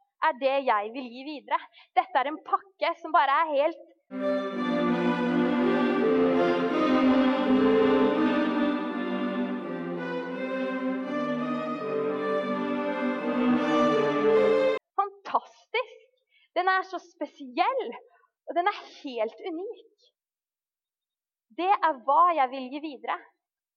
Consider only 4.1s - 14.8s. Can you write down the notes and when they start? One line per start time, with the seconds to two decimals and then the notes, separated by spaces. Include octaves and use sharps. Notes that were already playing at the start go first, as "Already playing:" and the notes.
Already playing: G3 C4
4.19 D5
4.55 F3 B3 D4 D5
4.91 B4
5.27 F3 B3 D4
5.63 G4
5.99 D3 F3 C4
6.36 F4
6.72 G3 C4 D#4
7.08 D4
7.43 D3 G#3 C4
7.81 D4
8.16 G3 B3 D4 D#4
8.52 D4
8.88 G3 B3 D4 F4
9.61 F3 C4 G4
9.97 B4
10.33 G3 C4 C5
11.05 D#3 B3 D4 D5
11.41 D#5
11.77 D3 G3 C4
12.14 D5
12.50 G3 B3 D4
12.86 C5
13.22 D#3 B3 D4
13.58 D5
13.94 D3 G#3 D4
14.30 C5